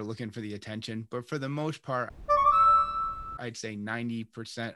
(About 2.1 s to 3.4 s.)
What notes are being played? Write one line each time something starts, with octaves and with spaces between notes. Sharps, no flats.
D5
C#6
D6
E6